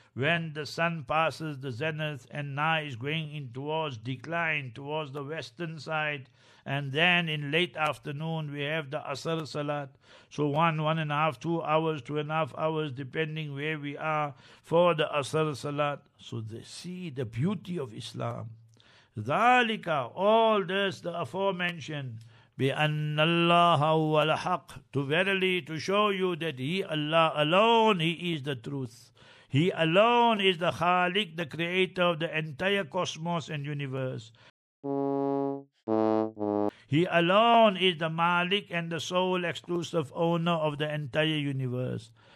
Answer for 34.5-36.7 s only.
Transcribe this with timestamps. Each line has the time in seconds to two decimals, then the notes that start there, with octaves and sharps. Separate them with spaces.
34.85 C#3
35.88 A2
36.39 G#2